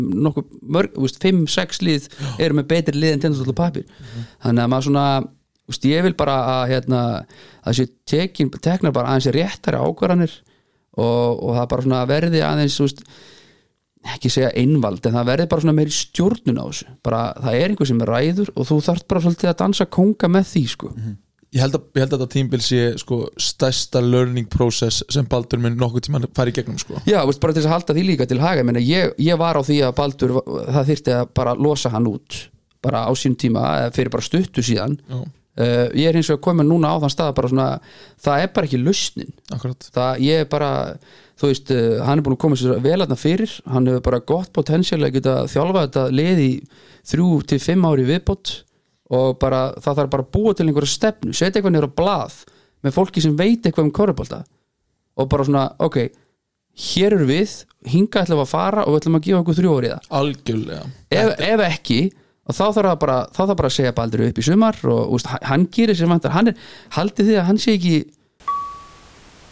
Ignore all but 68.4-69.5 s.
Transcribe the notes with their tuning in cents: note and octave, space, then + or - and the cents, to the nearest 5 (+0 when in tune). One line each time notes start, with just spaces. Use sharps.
C#6 +40